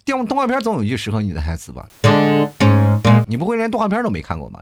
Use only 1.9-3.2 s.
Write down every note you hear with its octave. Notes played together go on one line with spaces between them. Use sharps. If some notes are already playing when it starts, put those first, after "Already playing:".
D3 G#3 D4
G#2 C#4
A#2 G#3